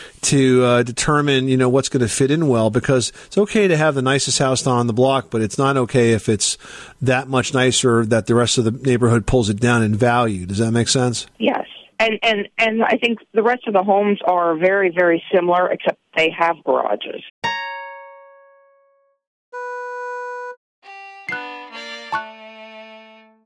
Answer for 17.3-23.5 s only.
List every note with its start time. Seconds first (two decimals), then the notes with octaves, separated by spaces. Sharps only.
17.44 C#5 A#5
19.53 B4
20.83 G4
21.29 B3 D4 F#6 C7
21.71 A#3 D5
22.12 A3 A5 C#6 F#6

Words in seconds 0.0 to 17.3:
to uh, determine you know what's going to fit in well. Because it's okay to have the nicest house on the block, but it's not okay if it's that much nicer that the rest of the neighborhood pulls it down in value. Does that make sense? Yes. And and and I think the rest of the homes are very very similar, except they have garages.